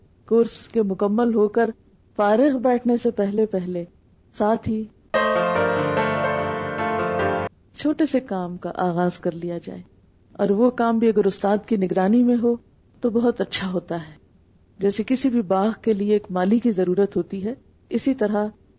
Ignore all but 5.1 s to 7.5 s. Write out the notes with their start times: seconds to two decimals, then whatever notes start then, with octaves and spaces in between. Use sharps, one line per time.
5.14 A3 C5 D#5
5.35 F3
5.55 G2 A#4 D5
5.77 D3
5.97 A3 A4 C5
6.15 F3 D5
6.24 A4 C5
6.37 G2
6.57 D3
6.78 A3 F4 A4
6.99 F3
7.19 G2 G4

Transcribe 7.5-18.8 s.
چھوٹے سے کام کا آغاز کر لیا جائے۔ اور وہ کام بھی اگر استاد کی نگرانی میں ہو، تو بہت اچھا ہوتا ہے۔ جیسے کسی بھی باغ کے لیے ایک مالی کی ضرورت ہوتی ہے، اسی طرح